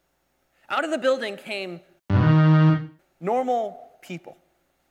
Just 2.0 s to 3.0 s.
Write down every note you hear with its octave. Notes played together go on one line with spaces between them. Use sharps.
G2
B2
D#3